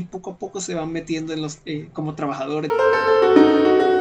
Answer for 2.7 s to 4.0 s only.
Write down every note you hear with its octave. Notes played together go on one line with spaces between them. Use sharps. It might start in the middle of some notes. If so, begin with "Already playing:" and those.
Already playing: A4 A#4
C5
A4
A4
F#4
D#4
F#4
F#4